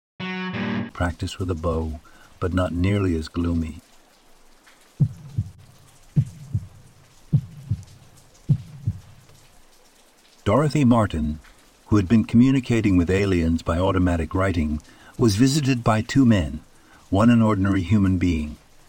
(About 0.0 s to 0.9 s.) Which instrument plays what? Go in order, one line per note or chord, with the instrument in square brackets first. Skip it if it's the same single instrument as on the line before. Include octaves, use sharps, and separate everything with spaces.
[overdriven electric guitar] F#3
G2 A#2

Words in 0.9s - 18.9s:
practice with a bow, but not nearly as gloomy. Dorothy Martin, who had been communicating with aliens by automatic writing, was visited by two men, one an ordinary human being,